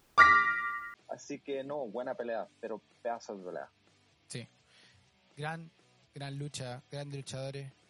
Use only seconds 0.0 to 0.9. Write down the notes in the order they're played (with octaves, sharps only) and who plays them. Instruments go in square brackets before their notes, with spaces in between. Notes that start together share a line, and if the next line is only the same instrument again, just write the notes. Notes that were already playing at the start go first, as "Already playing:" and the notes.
[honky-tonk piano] D6 F6 A#6 B6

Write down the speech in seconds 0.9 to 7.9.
Así que no, buena pelea, pero pedazo de pelea. Sí, gran, gran lucha, grandes luchadores.